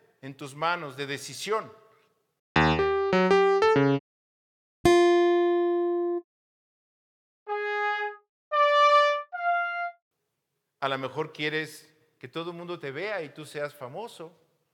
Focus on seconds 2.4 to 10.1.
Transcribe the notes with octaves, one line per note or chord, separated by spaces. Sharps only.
D#2
G4
F#3
G4
A4
C#3
F4
G#4
D5
F5